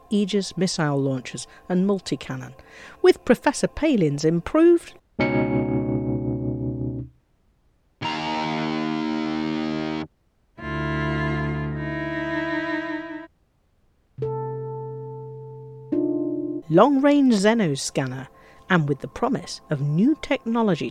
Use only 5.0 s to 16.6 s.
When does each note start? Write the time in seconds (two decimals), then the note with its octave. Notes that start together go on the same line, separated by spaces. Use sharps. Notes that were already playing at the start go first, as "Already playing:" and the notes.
5.19 C#2 B2 C#4 D#4 C#7
8.02 D#2 A#5
10.60 D2 E4 F4
11.74 D#4 E4
14.18 C3 A4
15.92 D4 D#4 F4